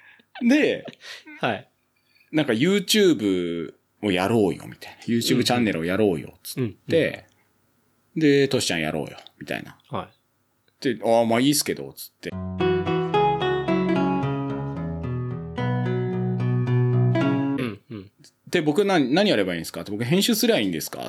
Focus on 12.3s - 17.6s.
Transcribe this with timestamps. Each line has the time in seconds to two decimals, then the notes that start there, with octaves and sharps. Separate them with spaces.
12.32 F#2
12.60 E3 F#4
12.86 E3 F#4
13.14 C#2 G#4
13.40 C#2 F#4
13.68 F#3 E4
13.89 E4
13.95 C#2 C#4
14.23 C#3
14.50 C#2
14.76 E2
15.03 B2
15.31 E2
15.58 B1 B3
15.86 F#3
16.13 B1
16.40 B2
16.67 B2
16.93 B1
17.15 E4
17.21 C#3 C#4